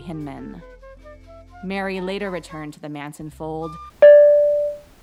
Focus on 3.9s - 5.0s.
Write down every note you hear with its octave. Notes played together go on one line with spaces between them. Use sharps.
D5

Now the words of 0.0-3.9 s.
Hinman. Mary later returned to the Manson fold